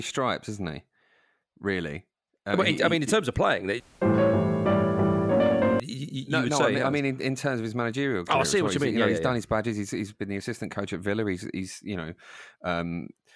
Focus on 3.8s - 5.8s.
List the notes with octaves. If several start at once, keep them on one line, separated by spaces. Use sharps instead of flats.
A2 E3 G3 C5
C#5
A2 E3 G3
A2 E3 G3 D5
A2 E3 G3
A2 F#3 A#3 C#4 C#5
D5
C#5
A2 F#3 A#3 C#4 C5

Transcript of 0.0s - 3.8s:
his stripes, hasn't he? Really. I mean, I mean, in terms of playing, you,